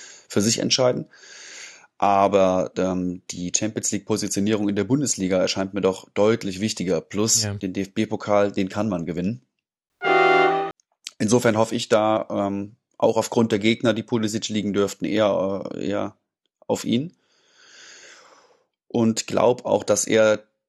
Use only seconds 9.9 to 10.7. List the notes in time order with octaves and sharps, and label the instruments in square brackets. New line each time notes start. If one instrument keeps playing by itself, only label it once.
[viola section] E3 D4 D#5 [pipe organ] F#4 [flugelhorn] G4 [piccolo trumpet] F5